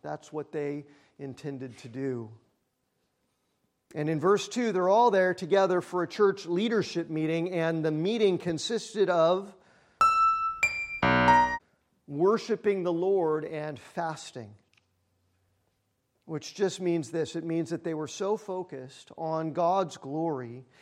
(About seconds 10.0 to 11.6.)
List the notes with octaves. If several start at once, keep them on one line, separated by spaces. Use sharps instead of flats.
E6
D7
B1
A#5